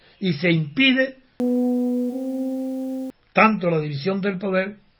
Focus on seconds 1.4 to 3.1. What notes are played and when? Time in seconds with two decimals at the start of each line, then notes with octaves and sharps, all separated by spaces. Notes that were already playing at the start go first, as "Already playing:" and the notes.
Already playing: B3
2.13 C4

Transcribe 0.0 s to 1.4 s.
y se impide